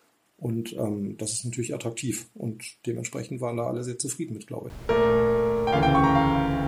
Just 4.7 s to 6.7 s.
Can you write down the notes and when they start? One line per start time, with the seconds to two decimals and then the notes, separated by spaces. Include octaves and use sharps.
4.89 A#2 A3 A#4
5.67 G5
5.72 D2 C#3 E3 F5
5.83 G5
5.95 C#6
6.04 A#5
6.15 F5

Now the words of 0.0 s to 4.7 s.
Und ähm, das ist natürlich attraktiv und dementsprechend waren da alle sehr zufrieden mit, glaube